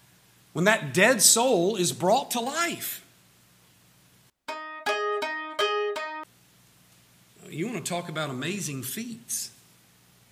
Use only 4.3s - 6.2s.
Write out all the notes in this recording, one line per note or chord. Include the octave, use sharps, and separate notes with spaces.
D#4
G#4 D#5
D#4
G#4 D#5
D#4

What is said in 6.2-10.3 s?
You want to talk about amazing feats.